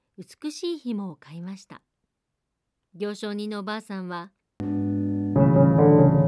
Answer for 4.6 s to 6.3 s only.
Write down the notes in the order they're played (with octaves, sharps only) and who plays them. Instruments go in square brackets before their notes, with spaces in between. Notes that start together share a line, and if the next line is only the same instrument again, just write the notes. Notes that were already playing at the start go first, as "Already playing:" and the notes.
Already playing: [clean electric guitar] G#2 G#3 B3 D4 F#4
[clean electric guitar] B1 A2 E3 [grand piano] C#3
[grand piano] C#3
D3
C#3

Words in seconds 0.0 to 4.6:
美しい紐を買いました。行商人のおばあさんは